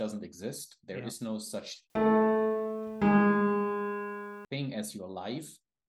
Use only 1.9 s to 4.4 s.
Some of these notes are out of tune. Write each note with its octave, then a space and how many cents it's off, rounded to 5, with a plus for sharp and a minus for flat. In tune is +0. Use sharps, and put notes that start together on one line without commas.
A3 -15
G#3 -25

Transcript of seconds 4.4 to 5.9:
thing as your life